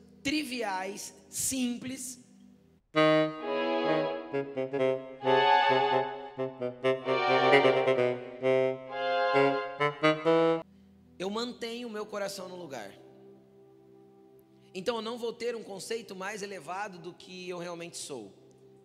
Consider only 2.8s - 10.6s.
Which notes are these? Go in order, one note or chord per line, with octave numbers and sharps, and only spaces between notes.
D#3
B3 E4 G#4 C#5
D#3
C#3
C3
C#3
C3
C3 G#4 C#5 F#5 A5
C3
C3
C3
B2
C3
C3 F#4 A#4 D5 G5
C3
C3
C#3
C3
C3
C3
B2
C3
G#4 C5 F5
C#3
D3
D#3
E3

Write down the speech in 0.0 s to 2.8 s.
triviais, simples,